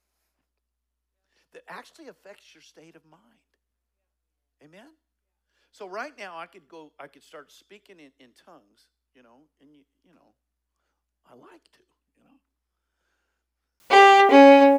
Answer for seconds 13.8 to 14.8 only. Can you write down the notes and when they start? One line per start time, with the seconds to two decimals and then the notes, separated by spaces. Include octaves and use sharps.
13.91 G4
14.31 C#4